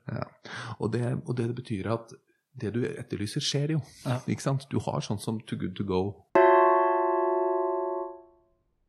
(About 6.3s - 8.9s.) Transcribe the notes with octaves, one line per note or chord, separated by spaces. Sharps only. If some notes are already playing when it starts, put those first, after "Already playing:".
F4 F#4 C#5 E5 A5 C6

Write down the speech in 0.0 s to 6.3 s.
Ja. Og det, og det betyr at det du etterlyser, skjer jo. Ja. Ikke sant? Du har sånn som Too Good To Go